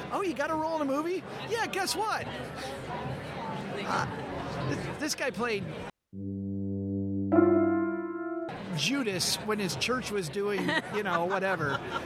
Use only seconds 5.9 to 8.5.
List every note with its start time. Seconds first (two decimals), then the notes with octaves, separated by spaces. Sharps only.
6.14 G2
7.32 E4 F4